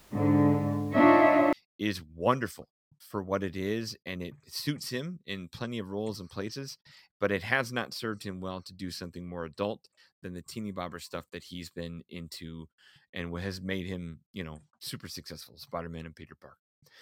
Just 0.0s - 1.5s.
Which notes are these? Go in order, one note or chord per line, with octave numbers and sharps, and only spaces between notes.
G#2 D3
D4 D#4 F4 C#5 D#5 E5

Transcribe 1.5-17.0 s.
is wonderful for what it is and it suits him in plenty of roles and places, but it has not served him well to do something more adult than the teeny bobber stuff that he's been into and what has made him, you know, super successful, Spider-Man and Peter Parker